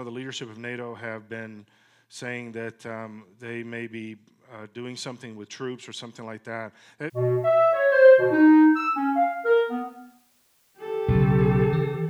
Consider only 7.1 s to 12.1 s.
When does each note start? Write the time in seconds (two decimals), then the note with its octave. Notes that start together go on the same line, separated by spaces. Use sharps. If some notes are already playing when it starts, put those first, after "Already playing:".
7.13 B2
7.43 E5
7.73 C#5
7.90 C5
8.18 B2
8.30 D#4
8.75 E6
8.95 C#4
9.15 F5
9.44 A#4
9.69 B3
10.79 G4 A4
11.08 B1 C#3
11.72 E3